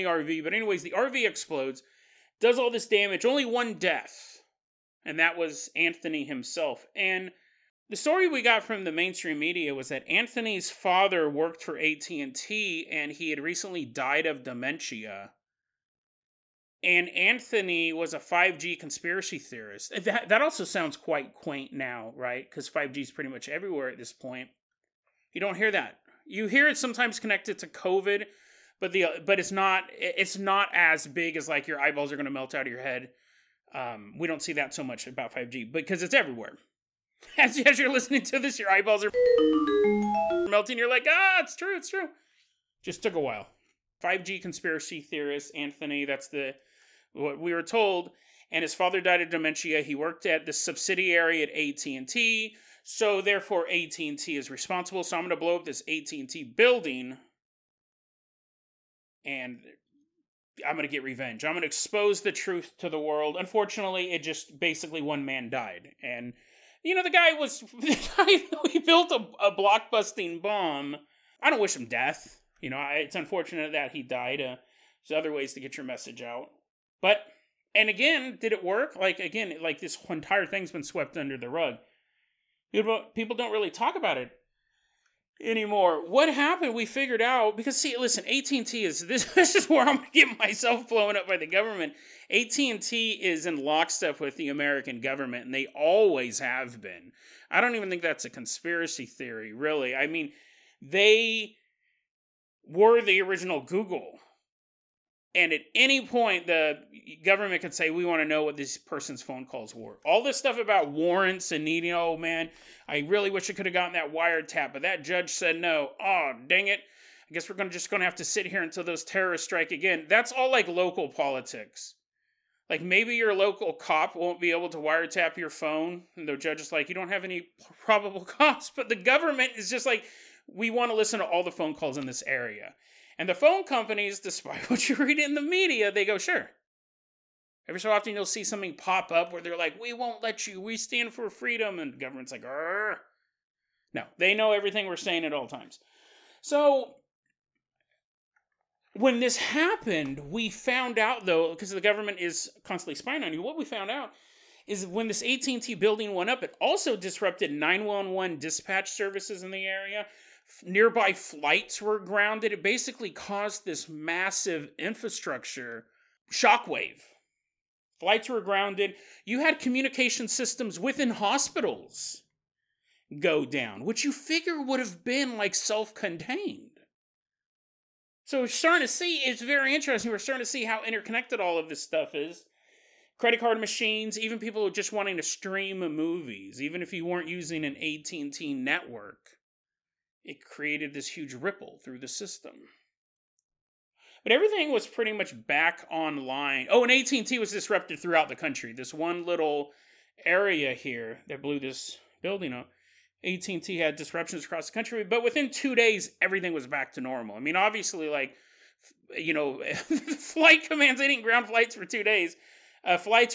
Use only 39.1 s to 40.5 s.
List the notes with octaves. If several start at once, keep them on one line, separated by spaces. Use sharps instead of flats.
B4
A#4
D#4
D4
G#4
G#3
G#5
E5
F4